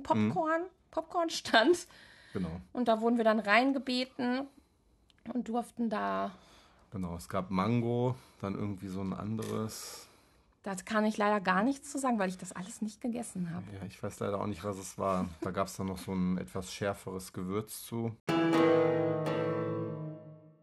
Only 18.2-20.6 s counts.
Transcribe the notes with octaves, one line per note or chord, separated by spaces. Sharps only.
E3 E4
A2 D#3 E3 D#4
A2 E3